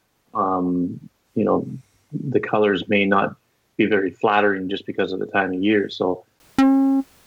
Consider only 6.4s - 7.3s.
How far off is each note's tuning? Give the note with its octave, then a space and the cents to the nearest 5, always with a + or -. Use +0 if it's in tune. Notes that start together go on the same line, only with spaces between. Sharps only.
C#4 -40